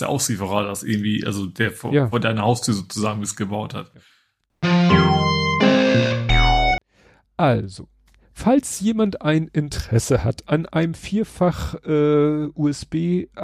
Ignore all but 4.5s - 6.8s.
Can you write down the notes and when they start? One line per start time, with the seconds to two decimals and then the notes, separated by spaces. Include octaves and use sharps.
4.64 F3
4.90 F2 D#3 G3 C6
5.61 G#3 C4 C5 D5
5.94 A#2
6.30 D#1 F#5